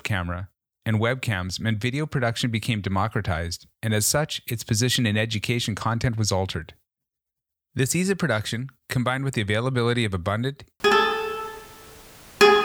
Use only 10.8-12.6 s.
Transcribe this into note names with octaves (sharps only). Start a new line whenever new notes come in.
G#4
A4
G#4